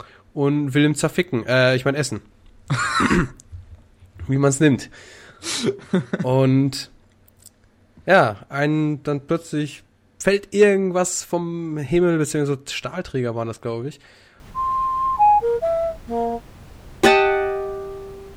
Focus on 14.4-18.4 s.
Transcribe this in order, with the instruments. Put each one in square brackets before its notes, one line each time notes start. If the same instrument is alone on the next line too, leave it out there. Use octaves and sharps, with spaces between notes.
[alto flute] C6
G#5
A#4
E5
A#3
[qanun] G4 D#5 F#5 A5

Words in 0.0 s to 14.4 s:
und will ihm zerficken. Äh, ich meine essen. Wie man es nimmt. und ja, ein dann plötzlich fällt irgendwas vom Himmel, beziehungsweise Stahlträger waren das, glaube ich.